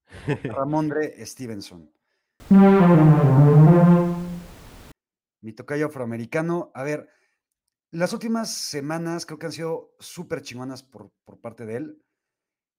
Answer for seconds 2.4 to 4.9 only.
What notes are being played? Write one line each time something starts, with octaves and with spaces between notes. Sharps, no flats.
G3
F3
D#3
D3
C3
D3
D#3
F3
F3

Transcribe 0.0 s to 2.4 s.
Ramondre Stevenson.